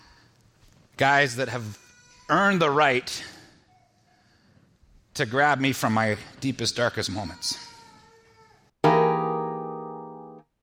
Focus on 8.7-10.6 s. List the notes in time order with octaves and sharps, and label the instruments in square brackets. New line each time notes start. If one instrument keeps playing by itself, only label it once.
[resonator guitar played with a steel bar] E3 A#3 D#4 G4 G#4 A#4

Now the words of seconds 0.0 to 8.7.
guys that have earned the right to grab me from my deepest, darkest moments.